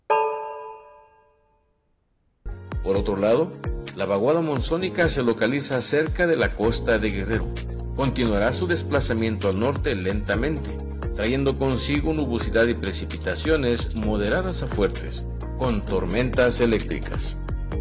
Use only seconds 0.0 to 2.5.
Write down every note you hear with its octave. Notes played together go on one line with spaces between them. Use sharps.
A4 D5 A5 B5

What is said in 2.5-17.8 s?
Por otro lado, la vaguada monzónica se localiza cerca de la costa de Guerrero. Continuará su desplazamiento al norte lentamente, trayendo consigo nubosidad y precipitaciones moderadas a fuertes, con tormentas eléctricas.